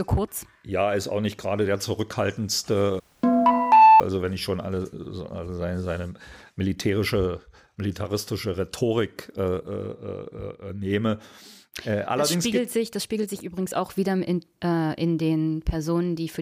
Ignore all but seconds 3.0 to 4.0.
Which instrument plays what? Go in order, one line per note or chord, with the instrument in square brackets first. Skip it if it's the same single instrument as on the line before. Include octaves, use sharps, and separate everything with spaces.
[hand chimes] B3
B5
A5